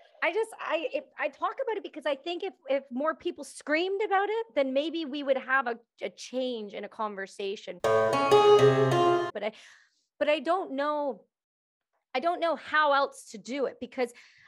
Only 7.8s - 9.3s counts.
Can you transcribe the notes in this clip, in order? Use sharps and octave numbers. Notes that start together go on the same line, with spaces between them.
A2
C#4
G#4
C3
F4